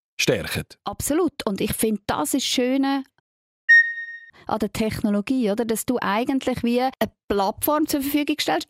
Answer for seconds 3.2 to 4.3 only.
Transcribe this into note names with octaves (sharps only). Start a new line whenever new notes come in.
A#6